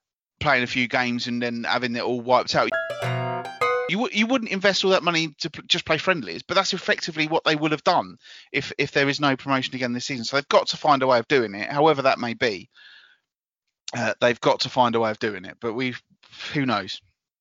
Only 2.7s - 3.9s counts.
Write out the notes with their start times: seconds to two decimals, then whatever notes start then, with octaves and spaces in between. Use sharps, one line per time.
2.72 E5 F6 G#6
2.90 D5
3.02 B2 F3 A#5
3.45 G5
3.61 B4 F#5 C6 D#6 C7